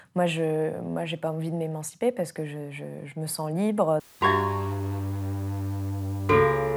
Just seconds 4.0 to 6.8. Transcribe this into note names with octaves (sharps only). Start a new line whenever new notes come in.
G2 F#4 G4 E5 A#5 C#6 G#6
C#2 A#3 F#4 A4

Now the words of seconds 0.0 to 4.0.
moi je, moi j'ai pas envie de m'émanciper parce que je, je, me sens libre